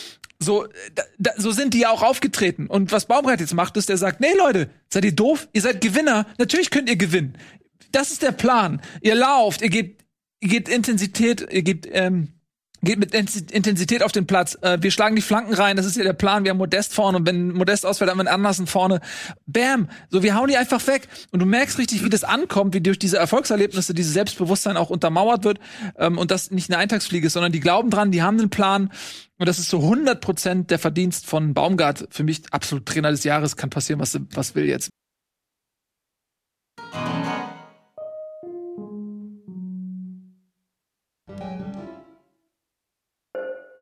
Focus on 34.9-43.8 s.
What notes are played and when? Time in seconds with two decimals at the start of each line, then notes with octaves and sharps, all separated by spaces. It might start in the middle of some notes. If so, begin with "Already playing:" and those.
36.78 A#4
36.92 B2 E3 G#3 F#4
37.06 F#3 G3 A3 C#4
37.23 G#3 B3 C#4 F#4 A#4 F#5
37.98 D#5
38.43 F4
38.78 G#3
39.48 F#3
41.27 G2 G3
41.41 F#3 G#3 G5 G#5
41.59 D3 G3 C#4
41.77 C#4 E4 F4
43.35 C5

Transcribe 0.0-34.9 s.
So, da, da, so sind die ja auch aufgetreten. Und was Baumgart jetzt macht, ist, der sagt, nee Leute, seid ihr doof? Ihr seid Gewinner. Natürlich könnt ihr gewinnen. Das ist der Plan. Ihr lauft, ihr gebt, ihr gebt Intensität, ihr gebt, ähm, geht mit Intensität auf den Platz. Äh, wir schlagen die Flanken rein, das ist ja der Plan. Wir haben Modest vorne und wenn Modest ausfällt, haben wir einen Andersen vorne. Bam! So, wir hauen die einfach weg. Und du merkst richtig, wie das ankommt, wie durch diese Erfolgserlebnisse dieses Selbstbewusstsein auch untermauert wird ähm, und das nicht eine Eintagsfliege ist, sondern die glauben dran, die haben einen Plan und das ist so 100% der Verdienst von Baumgart. Für mich absolut Trainer des Jahres. Kann passieren, was, was will jetzt.